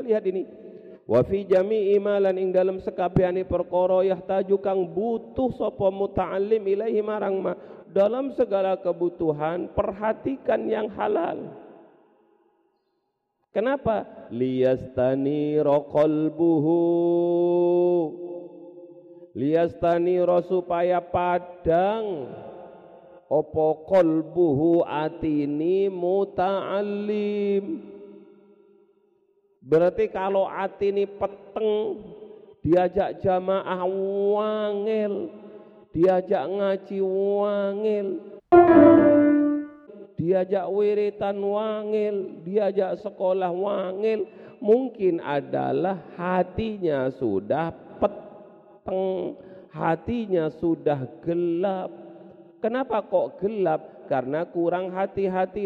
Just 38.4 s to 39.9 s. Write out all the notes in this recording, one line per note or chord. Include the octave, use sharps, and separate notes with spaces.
F4
E4
D4
E4
D4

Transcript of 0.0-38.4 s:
lihat ini. Wa fi jami'i malan ing dalam sekabehane perkara yahtaju kang butuh sapa muta'allim ilaihi marang ma dalam segala kebutuhan perhatikan yang halal Kenapa? Liyastani qalbuhu. Liyastani supaya padang opo qalbuhu atini muta'allim. Berarti kalau atini peteng diajak jamaah wangil, diajak ngaji wangil,